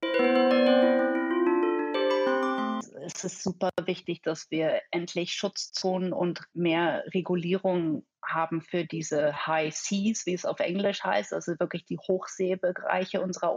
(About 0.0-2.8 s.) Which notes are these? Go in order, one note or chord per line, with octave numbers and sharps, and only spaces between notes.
E4 C5
B4
B3
C5
B3 C5
B3 D5
C4 C5
E4
C4
E4
F4
D4
A4
D4
G4 C5
G4 B5
C4 C6
C4 D6
A3 C6